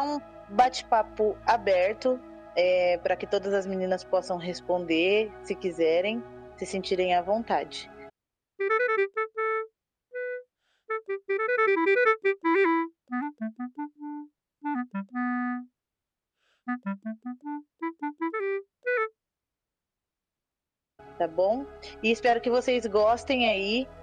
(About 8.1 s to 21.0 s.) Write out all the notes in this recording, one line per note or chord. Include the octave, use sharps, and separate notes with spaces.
G4
A4
B4
A4
G4
A4
A4
B4
A4
G4
G4
A4
B4
A4
G4
E4
G4
B4
A4
G4
E4
G4
E4
B3
D4
A3
B3
D4
D4
D4
B3
G3
B3
B3
G3
A3
B3
D4
E4
D4
E4
A4
G4
B4
A4